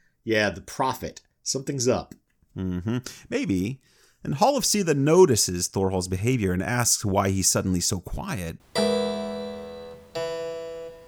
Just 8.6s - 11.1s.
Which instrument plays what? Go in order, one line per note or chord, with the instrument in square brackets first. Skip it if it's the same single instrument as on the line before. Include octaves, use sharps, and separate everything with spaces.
[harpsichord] E2 E4 D6 [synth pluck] G#3 A#4 B4
[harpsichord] E3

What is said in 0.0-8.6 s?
Yeah, the prophet. Something's up. hmm Maybe. And Hall of Sitha notices Thorhall's behavior and asks why he's suddenly so quiet.